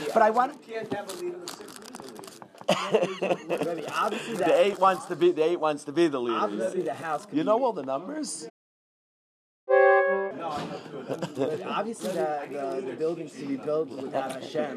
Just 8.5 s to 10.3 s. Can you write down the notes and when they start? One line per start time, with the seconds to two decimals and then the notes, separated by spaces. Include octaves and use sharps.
9.70 G4 C5 C#5
10.08 G3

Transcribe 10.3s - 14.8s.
No, obviously, the, the, the buildings can be built without Hashem.